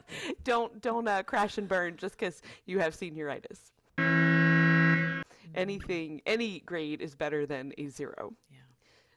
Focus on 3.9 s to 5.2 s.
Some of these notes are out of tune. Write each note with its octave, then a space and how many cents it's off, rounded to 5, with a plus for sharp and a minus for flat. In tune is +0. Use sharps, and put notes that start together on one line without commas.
E3 +0 C#4 -40